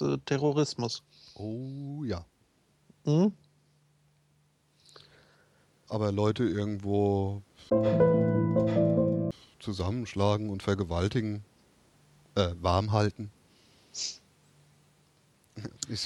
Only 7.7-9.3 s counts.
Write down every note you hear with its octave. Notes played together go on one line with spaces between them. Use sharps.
A2 C5
C5
E3
B4
A2
E3
A2 C5
E3 D5
A2 C5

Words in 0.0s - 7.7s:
äh, Terrorismus. Oh ja. Mhm. aber Leute irgendwo